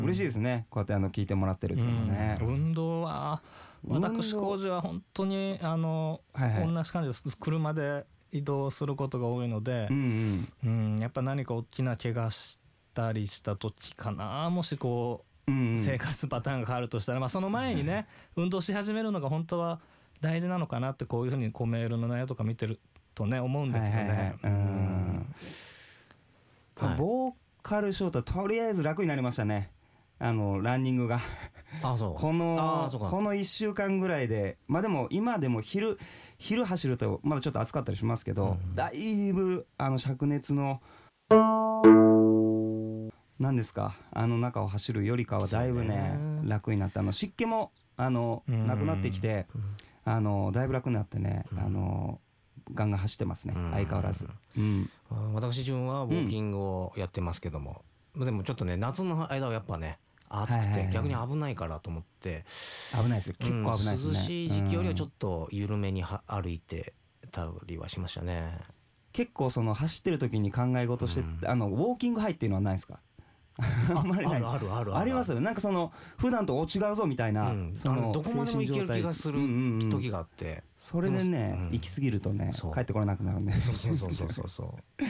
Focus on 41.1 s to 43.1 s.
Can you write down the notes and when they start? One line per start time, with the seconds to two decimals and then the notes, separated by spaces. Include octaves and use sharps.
41.31 A3
41.84 A2